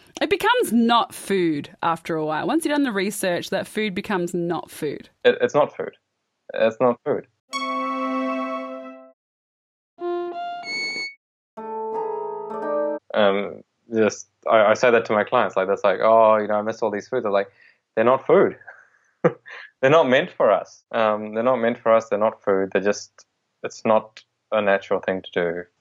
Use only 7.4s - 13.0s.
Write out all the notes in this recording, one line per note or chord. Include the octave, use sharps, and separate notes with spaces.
C4 E5 C#6
F4
F5
C#7
A3
E3 A3 G#4 A#5
A3 D5
D#4 G5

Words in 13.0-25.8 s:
Um, just I, I, say that to my clients. Like that's like, oh, you know, I miss all these foods. They're like, they're not food. they're not meant for us. Um, they're not meant for us. They're not food. They're just. It's not a natural thing to do